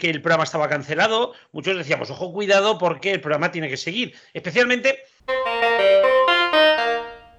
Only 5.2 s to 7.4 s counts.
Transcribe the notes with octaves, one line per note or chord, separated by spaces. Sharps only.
C4
A#3
A#3
G3
C4
F4
D#4
A#3